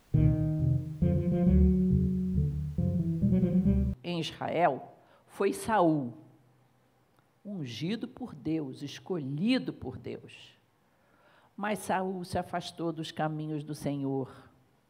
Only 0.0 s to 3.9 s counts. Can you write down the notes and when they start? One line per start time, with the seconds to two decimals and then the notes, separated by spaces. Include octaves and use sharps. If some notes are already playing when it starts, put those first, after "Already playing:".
0.14 C2 A#2 D#3
0.59 F2 C3
1.02 F2 D3 F3
1.16 F3
1.32 F3
1.46 D2 D3 F#3
1.90 E2 C#3
2.34 D#2 D3
2.78 F#2 C#3 F3
2.99 E3
3.21 E2 B2 G3
3.32 F#3
3.42 F3
3.53 F#3
3.65 C#2 B2 G3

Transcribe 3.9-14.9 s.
em Israel foi Saul. Ungido por Deus, escolhido por Deus. Mas Saul se afastou dos caminhos do Senhor